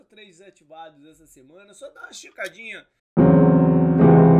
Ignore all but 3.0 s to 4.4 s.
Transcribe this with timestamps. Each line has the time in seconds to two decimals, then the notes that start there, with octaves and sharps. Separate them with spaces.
3.17 E2 C#3 F#3 C4
3.98 C#2 C3 E3 G#3 C4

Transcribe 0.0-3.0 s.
três desativados essa semana. Só dá uma checadinha